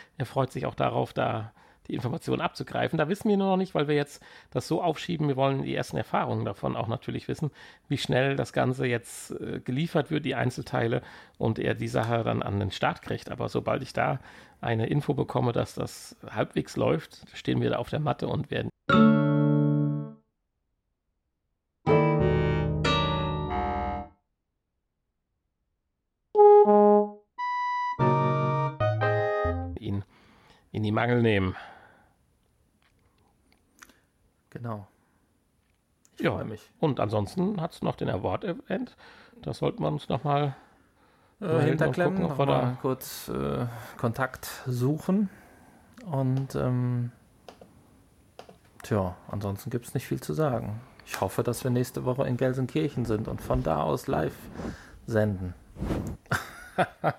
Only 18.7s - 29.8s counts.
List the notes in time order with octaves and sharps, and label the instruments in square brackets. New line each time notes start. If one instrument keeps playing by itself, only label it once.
[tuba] D3 [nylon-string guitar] A3 C#5 [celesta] E6 F6
[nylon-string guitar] D#3 A4 D5 [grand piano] E3 A#3 [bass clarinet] E4
[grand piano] E1 B1 [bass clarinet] A#2
[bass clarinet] F#3 [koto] D4 A#4 E5
[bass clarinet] C2
[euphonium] G#4
G#3
[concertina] B5
[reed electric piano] A#2 F#3 A5 [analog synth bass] C#3 [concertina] D#4 A#4 D6
[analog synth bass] A2 [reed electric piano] D#5 [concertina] F#5
[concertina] G#4 D#5 [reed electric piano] C5 G5
[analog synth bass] F2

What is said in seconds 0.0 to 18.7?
Er freut sich auch darauf, da die Informationen abzugreifen. Da wissen wir nur noch nicht, weil wir jetzt das so aufschieben. Wir wollen die ersten Erfahrungen davon auch natürlich wissen, wie schnell das Ganze jetzt äh, geliefert wird, die Einzelteile, und er die Sache dann an den Start kriegt. Aber sobald ich da eine Info bekomme, dass das halbwegs läuft, stehen wir da auf der Matte und werden